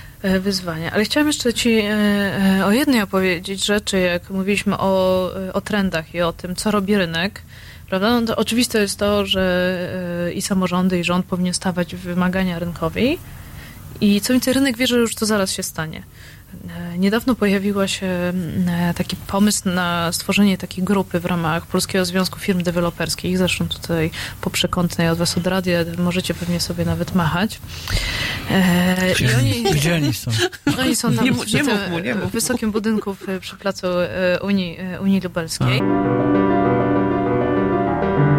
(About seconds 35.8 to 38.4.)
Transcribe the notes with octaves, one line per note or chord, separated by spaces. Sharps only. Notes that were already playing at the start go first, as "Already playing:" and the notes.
Already playing: B2 G3 D4
F4
B2
D4
G3
F4
B2
D4
G3
F4
B2
D4
G3
F4
E2
G3
D3